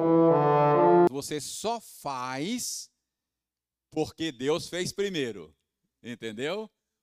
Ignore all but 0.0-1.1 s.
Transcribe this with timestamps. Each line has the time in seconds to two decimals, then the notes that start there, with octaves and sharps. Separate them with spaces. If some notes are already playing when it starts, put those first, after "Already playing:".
Already playing: E3
0.30 D3
0.74 F3